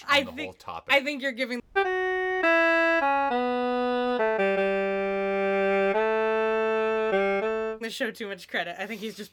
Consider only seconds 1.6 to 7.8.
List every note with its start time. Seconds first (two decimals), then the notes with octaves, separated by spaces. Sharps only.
1.76 G4
1.85 F#4
2.43 E4
3.01 C#4
3.31 B3
4.19 A3
4.38 G3
4.57 G3
5.94 A3
7.12 G3
7.41 A3